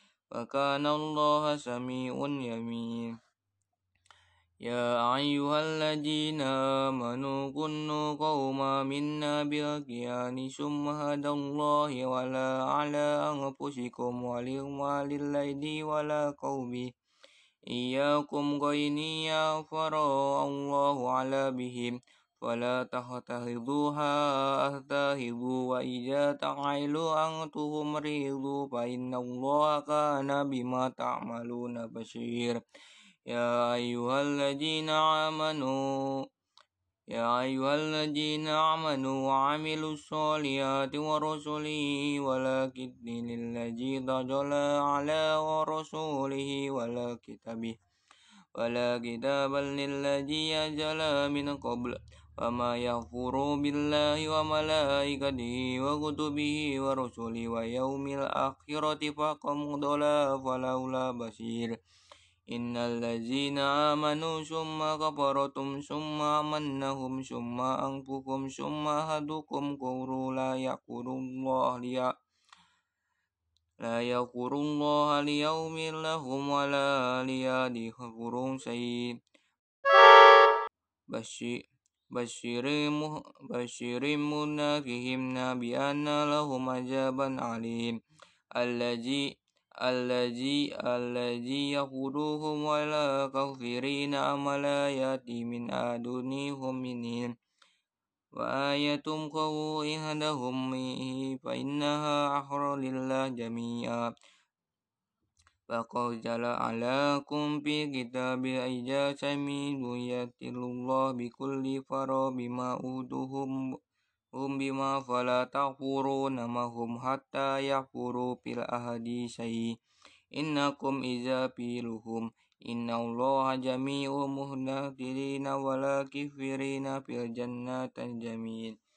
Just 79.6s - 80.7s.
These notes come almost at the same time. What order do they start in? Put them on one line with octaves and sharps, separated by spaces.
C#5 E5 G4 A#4 A4